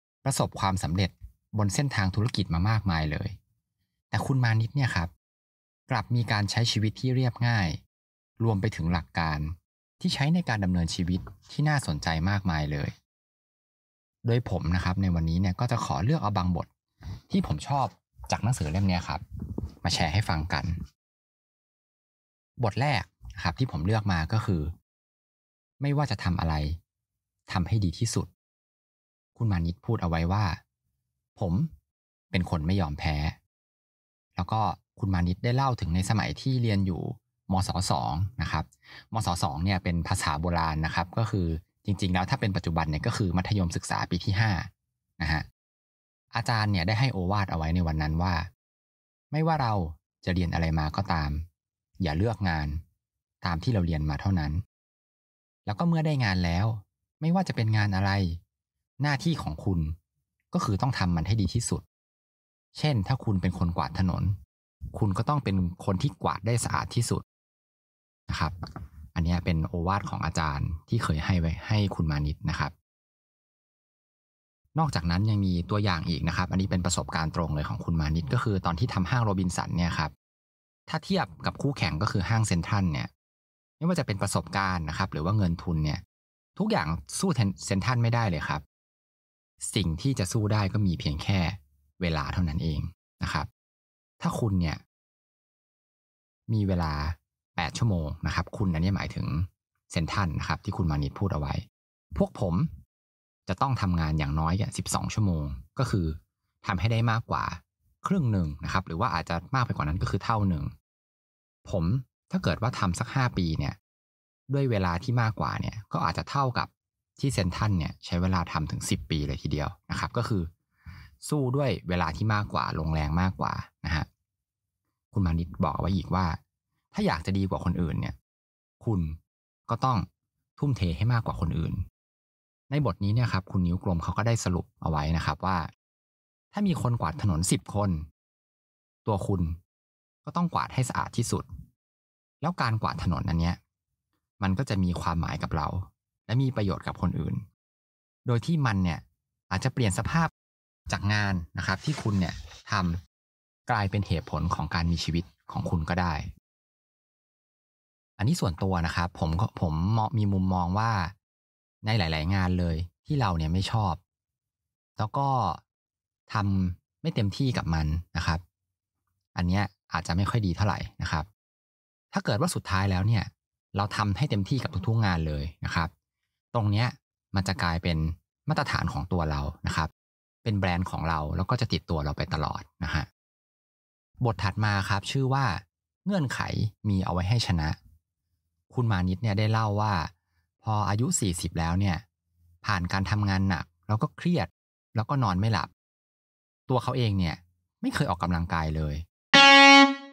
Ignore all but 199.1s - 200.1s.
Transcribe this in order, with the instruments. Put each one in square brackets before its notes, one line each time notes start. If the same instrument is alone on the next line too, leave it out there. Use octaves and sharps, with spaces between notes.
[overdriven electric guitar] C#4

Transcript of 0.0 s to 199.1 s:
ประสบความสำเร็จบนเส้นทางธุรกิจมามากมายเลยแต่คุณมานิตเนี่ยครับกลับมีการใช้ชีวิตที่เรียบง่ายรวมไปถึงหลักการที่ใช้ในการดำเนินชีวิตที่น่าสนใจมากมายเลยโดยผมนะครับในวันนี้เนี่ยก็จะขอเลือกเอาบางบทที่ผมชอบจากหนังสือเล่มนี้ครับมาแชร์ให้ฟังกันบทแรกครับที่ผมเลือกมาก็คือไม่ว่าจะทำอะไรทำให้ดีที่สุดคุณมานิตพูดเอาไว้ว่าผมเป็นคนไม่ยอมแพ้แล้วก็คุณมานิตได้เล่าถึงในสมัยที่เรียนอยู่มศสองนะครับมศสองเนี่ยเป็นภาษาโบราณนะครับ ก็คือจริง ๆ แล้วถ้าเป็นปัจจุบันเนี่ยก็คือมัธยมศึกษาปีที่ห้านะฮะอาจารย์เนี่ยได้ให้โอวาทเอาไว้ในวันนั้นว่าไม่ว่าเราจะเรียนอะไรมาก็ตามอย่าเลือกงานตามที่เราเรียนมาเท่านั้นแล้วก็เมื่อได้งานแล้วไม่ว่าจะเป็นงานอะไรหน้าที่ของคุณก็คือต้องทำมันให้ดีที่สุดเช่น ถ้าคุณเป็นคนกวาดถนนคุณก็ต้องเป็นคนที่กวาดได้สะอาดที่สุดนะครับอันนี้เป็นโอวาทของอาจารย์ที่เคยให้ไว้ให้คุณมานิตนะครับนอกจากนั้นยังมีตัวอย่างอีกนะครับ อันนี้เป็นประสบการณ์ตรงเลยของคุณมานิตก็คือตอนที่ทำห้างโรบินสันเนี่ยครับถ้าเทียบกับคู่แข่งก็คือห้างเซ็นทรัลเนี่ยไม่ว่าจะเป็นประสบการณ์นะครับ หรือว่าเงินทุนเนี่ยทุกอย่างสู้เซ็นทรัลไม่ได้เลยครับสิ่งที่จะสู้ได้ก็มีเพียงแค่เวลาเท่านั้นเองนะครับถ้าคุณเนี่ยมีเวลา 8 ชั่วโมงนะครับ คุณอันนี้หมายถึง เซนทันนะครับ ที่คุณมานิตพูดเอาไว้พวกผม จะต้องทำงานอย่างน้อยอะ12 ชั่วโมง ก็คือทำให้ได้มากกว่าครึ่งหนึ่งนะครับ หรือว่าอาจจะมากไปกว่านั้นก็คือเท่าหนึ่งผม ถ้าเกิดว่าทำสัก5ปีเนี่ย ด้วยเวลาที่มากกว่าเนี่ย ก็อาจจะเท่ากับ ที่เซนทันเนี่ยใช้เวลาทำถึง 10 ปีเลยทีเดียวนะครับ ก็คือ สู้ด้วยเวลาที่มากกว่าลงแรงมากกว่านะฮะคุณมานิตบอกไว้อีกว่าถ้าอยากจะดีกว่าคนอื่นเนี่ยคุณก็ต้องทุ่มเทให้มากกว่าคนอื่นในบทนี้เนี่ยครับ คุณนิ้วกลมเขาก็ได้สรุปเอาไว้นะครับว่าถ้ามีคนกวาดถนนสิบคนตัวคุณก็ต้องกวาดให้สะอาดที่สุดแล้วการกวาดถนนอันเนี้ยมันก็จะมีความหมายกับเราและมีประโยชน์กับคนอื่นโดยที่มันเนี่ยอาจจะเปลี่ยนสภาพจากงานนะครับ ที่คุณเนี่ยทำกลายเป็นเหตุผลของการมีชีวิตของคุณก็ได้อันนี้ส่วนตัวนะครับ ผมก็ผมมีมุมมองว่าในหลาย ๆ งานเลยที่เราเนี่ยไม่ชอบแล้วก็ทำไม่เต็มที่กับมันนะครับอันเนี้ยอาจจะไม่ค่อยดีเท่าไหร่นะครับถ้าเกิดว่าสุดท้ายแล้วเนี่ยเราทำให้เต็มที่กับทุกๆงานเลยนะครับตรงเนี้ยมันจะกลายเป็นมาตรฐานของตัวเรานะครับเป็นแบรนด์ของเราแล้วก็จะติดตัวเราไปตลอดนะฮะบทถัดมาครับชื่อว่าเงื่อนไขมีเอาไว้ให้ชนะคุณมานิตเนี่ยได้เล่าว่า พออายุ 40 แล้วเนี่ย ผ่านการทำงานหนัก แล้วก็เครียดแล้วก็นอนไม่หลับตัวเขาเองเนี่ยไม่เคยออกกำลังกายเลย